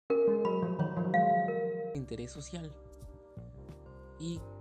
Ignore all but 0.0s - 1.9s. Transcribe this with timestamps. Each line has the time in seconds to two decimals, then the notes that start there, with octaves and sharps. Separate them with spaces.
0.10 C#4 A#4
0.27 G#3
0.45 F#3 B5
0.63 F3
0.79 D#3 C#5
0.97 F3
1.05 F#3
1.14 G#3 F5
1.48 A#4